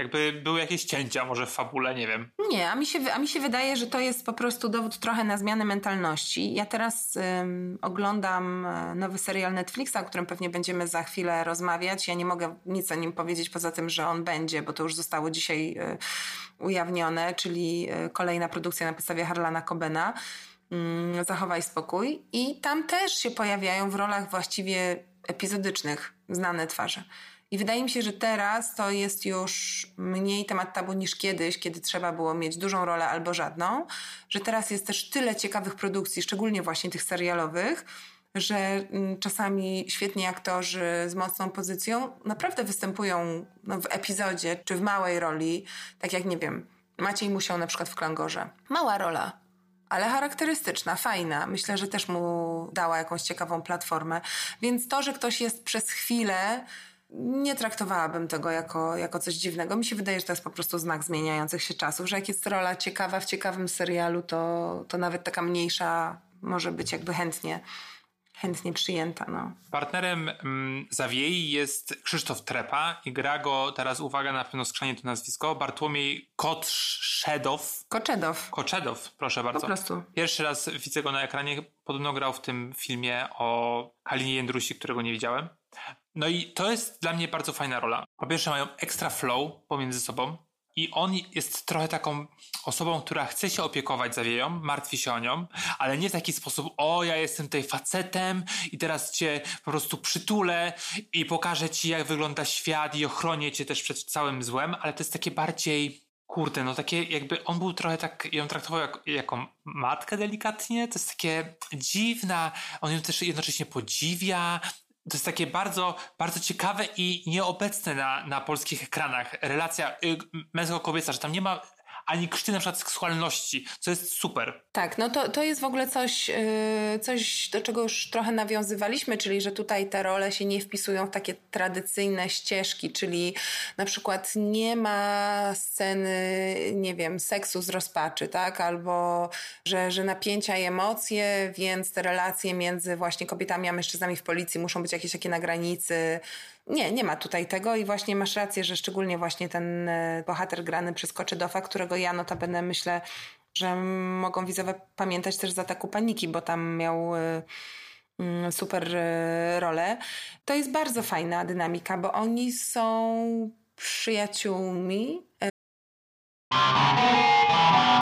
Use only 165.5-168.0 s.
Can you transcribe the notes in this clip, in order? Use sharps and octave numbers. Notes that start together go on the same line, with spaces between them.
C3 G3
D2 C#3
A#3 B3
A#4 G#5
E3 G3
B2 G3